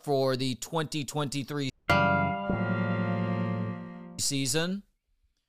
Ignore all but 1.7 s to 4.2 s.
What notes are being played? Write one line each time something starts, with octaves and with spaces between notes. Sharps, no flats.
F#2 C#3 E3 G3 F5
A2 F3 F#3 A#3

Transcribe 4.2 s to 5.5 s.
season.